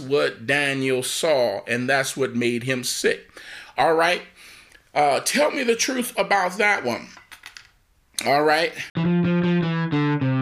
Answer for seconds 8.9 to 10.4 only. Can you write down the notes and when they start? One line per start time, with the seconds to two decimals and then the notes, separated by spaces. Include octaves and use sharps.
8.97 E3
9.05 F3
9.25 F3
9.44 F3
9.63 E3
9.92 D3
10.21 C3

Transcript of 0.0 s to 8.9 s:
what Daniel saw, and that's what made him sick. All right. Uh, tell me the truth about that one. All right.